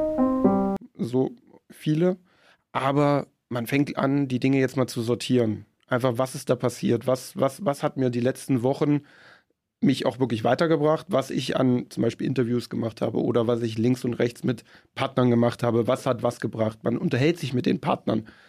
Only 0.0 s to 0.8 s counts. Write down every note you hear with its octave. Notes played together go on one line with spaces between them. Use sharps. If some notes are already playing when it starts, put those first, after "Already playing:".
Already playing: D#4
C4
G3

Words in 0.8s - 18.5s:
so viele, aber man fängt an, die Dinge jetzt mal zu sortieren. Einfach, was ist da passiert? Was, was, was hat mir die letzten Wochen mich auch wirklich weitergebracht, was ich an zum Beispiel Interviews gemacht habe oder was ich links und rechts mit Partnern gemacht habe, was hat was gebracht. Man unterhält sich mit den Partnern.